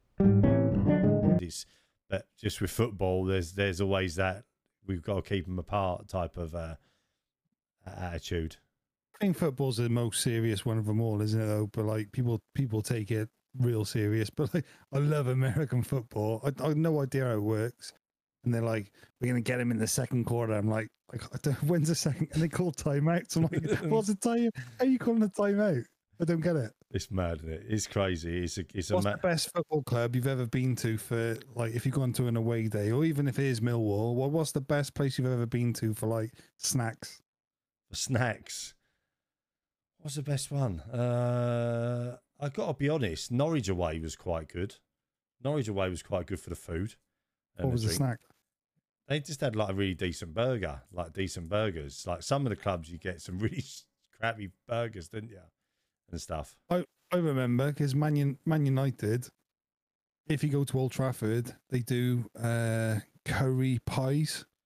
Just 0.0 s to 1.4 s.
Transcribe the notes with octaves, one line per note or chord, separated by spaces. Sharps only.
G#2 G3
A2 C3 E3 C#4
E1 C2 G2
D3 F#3 G#3 D4
A2 D3 G#3
G2 D3 D#3 F3